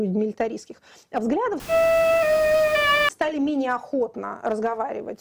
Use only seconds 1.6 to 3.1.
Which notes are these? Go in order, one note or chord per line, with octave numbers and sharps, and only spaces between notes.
E5
D#5
D5